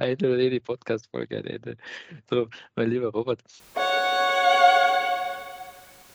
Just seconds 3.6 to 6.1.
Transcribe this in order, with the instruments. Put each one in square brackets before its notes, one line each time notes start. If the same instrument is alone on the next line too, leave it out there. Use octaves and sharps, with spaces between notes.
[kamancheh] C#5 F#5